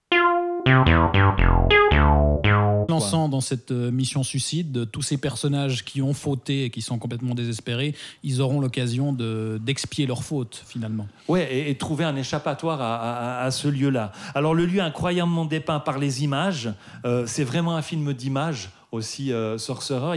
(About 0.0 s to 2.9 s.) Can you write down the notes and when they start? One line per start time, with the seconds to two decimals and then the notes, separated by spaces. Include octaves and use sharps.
0.12 F4
0.66 C3
0.86 E2
1.14 G2
1.38 F1
1.70 G#4
1.91 D2
2.44 G#2